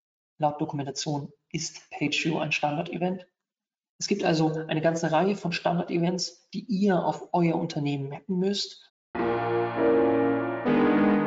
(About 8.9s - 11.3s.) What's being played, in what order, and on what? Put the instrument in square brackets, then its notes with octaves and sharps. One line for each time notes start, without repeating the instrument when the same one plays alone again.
[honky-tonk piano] A#1 A#2
[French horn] C#4 [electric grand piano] E4 A#4 D5
[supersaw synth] D#3 G#3 B3 [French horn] D4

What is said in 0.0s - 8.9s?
Laut Dokumentation ist PageView ein Standard-Event. Es gibt also eine ganze Reihe von Standard-Events, die ihr auf euer Unternehmen mappen müsst,